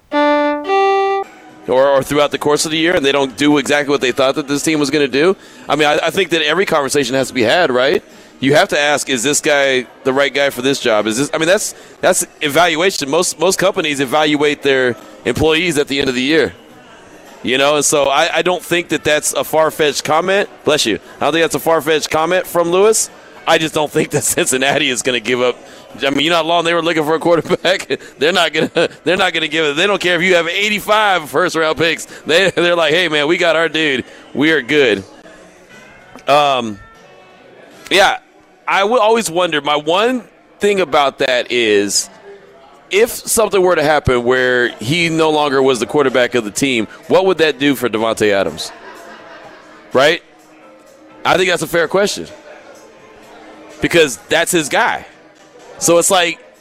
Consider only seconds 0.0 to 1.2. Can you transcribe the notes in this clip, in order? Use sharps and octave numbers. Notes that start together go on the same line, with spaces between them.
D4
G4